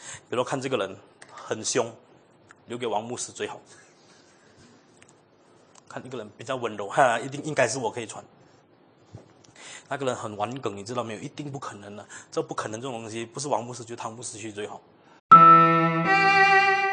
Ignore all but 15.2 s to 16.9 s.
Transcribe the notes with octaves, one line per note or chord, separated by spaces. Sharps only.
E3 E6
G4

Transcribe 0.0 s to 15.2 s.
比如说看这个人很凶，留给王牧师最好。看一个人比较温柔，哈，一定应该是我可以传。那个人很顽梗，你知道没有？一定不可能的，这不可能这种东西，不是王牧师就汤牧师去最好。